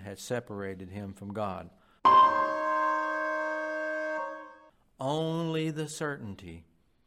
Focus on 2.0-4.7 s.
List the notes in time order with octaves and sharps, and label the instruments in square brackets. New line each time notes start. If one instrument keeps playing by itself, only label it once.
[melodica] D#4 C5 C#5 [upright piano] C6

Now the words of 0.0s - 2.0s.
had separated him from God.